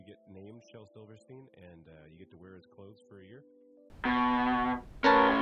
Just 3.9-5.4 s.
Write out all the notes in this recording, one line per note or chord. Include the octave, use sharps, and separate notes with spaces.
B2
A2 C#4 A#4 B4 A5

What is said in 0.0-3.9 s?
get named Shel Silverstein, and uh, you get to wear his clothes for a year.